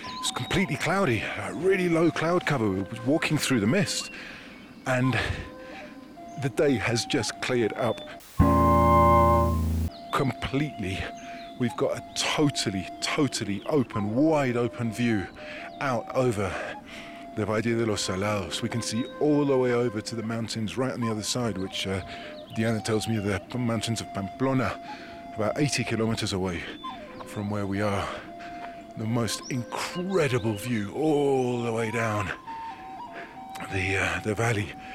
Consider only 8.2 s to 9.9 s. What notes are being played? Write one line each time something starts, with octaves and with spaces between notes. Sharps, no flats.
E2 A#2 A3 C#4 C6